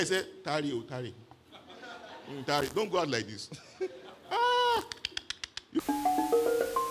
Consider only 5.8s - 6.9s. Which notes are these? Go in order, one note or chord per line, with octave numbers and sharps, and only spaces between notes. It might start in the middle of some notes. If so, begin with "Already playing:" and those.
D4
F#5
D#4
A#4
B4
C5
C6